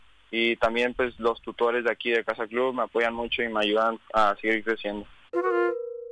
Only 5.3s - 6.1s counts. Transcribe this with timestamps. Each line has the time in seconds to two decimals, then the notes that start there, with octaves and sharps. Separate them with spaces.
5.33 F4 B4
5.42 F#4 A#4
5.51 F4
5.57 A#4
5.69 B4